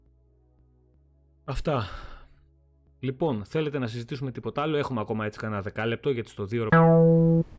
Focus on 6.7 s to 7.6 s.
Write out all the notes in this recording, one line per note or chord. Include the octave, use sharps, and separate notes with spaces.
E3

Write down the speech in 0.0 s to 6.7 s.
Αυτά. Λοιπόν, θέλετε να συζητήσουμε τίποτα άλλο; Έχουμε ακόμα έτσι κανένα δεκάλεπτο, γιατί στο δύο ώρο,